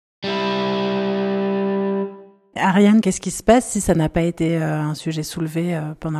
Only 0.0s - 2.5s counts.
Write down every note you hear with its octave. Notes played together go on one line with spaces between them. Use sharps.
G3 E4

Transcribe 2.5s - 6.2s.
Ariane, qu'est-ce qui se passe si ça n'a pas été euh, un sujet soulevé pendant